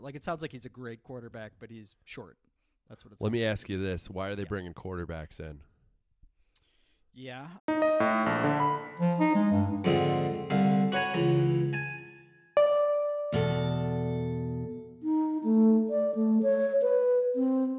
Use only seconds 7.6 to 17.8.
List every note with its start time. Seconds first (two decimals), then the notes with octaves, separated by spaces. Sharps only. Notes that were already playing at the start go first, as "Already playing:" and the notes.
7.68 D#4
7.82 D#5
8.00 A2
8.26 A#1
8.44 D3
8.60 B5
9.00 F3
9.20 D#4
9.35 G#3
9.52 G2
9.84 F2 G#2 D3 C4 E5
10.50 C2 D3 E5 F5
10.92 F#4 B4 C#5 G#5 A#5
11.14 C#2 E3 A#5
11.73 G#5 A5
12.57 D5
13.32 E2 B2 A4
15.03 D#4
15.44 A3
15.90 D5
16.15 A3
16.43 C#5
16.82 B4
17.35 C4